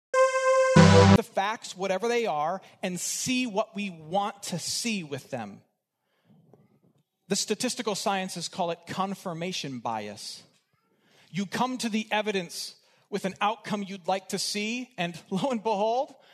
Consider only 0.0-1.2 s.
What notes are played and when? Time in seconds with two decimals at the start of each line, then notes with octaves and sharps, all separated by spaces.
0.14 C5
0.76 G2 E3 G3 B4